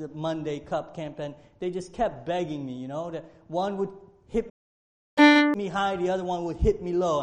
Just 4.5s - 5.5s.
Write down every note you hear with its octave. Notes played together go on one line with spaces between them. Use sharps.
D4